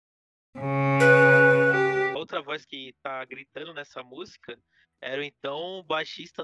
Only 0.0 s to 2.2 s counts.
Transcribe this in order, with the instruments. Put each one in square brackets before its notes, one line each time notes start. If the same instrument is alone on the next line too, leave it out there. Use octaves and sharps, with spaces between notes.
[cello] C#3
[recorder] B4
[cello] G4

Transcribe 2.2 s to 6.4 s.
outra voz que tá gritando nessa música era o então baixista